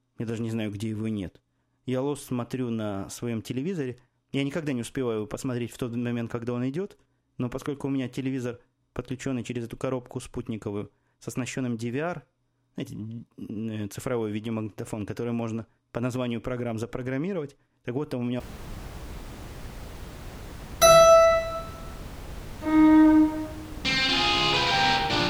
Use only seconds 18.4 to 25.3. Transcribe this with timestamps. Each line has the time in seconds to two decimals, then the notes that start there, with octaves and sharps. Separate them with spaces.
20.82 E5
22.63 D#4
23.85 C4
24.09 F4 G#4
24.54 B4 G5
24.67 G4 A#4
25.10 F3 D4